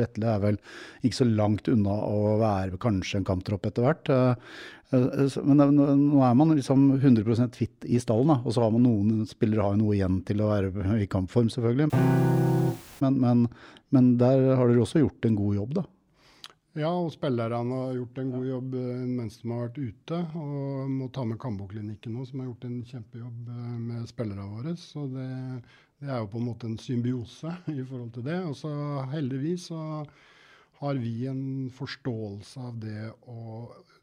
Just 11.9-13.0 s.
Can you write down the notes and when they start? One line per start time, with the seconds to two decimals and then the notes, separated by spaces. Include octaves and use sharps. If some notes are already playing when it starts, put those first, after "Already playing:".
11.93 C3 E3 F#3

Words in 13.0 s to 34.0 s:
Men, men, men der har dere også gjort en god jobb, da. Ja, og spillerne har gjort en god jobb eh, mens de har vært ute. Og må ta med Kambo-klinikken nå, som har gjort en kjempejobb eh, med spillerne våre. Så det, det, er jo på en måte en symbiose i forhold til det. Og så heldigvis så har vi en forståelse av det å